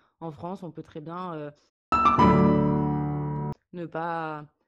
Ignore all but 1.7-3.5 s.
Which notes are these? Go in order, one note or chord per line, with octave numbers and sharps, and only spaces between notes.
E6
D6
D2 D3 F#3 B5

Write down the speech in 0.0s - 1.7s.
en France, on peut très bien